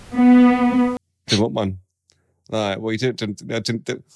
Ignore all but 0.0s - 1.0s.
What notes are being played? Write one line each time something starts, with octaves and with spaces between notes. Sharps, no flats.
B3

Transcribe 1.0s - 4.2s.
Didn't want one. Like, well, you didn't, didn't, didn't, didn't.